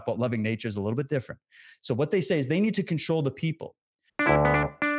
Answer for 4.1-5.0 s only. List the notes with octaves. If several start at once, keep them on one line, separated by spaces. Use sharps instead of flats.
D4
D2 D3 E4
B3
D4
D4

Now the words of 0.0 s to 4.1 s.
about loving nature is a little bit different. So what they say is they need to control the people.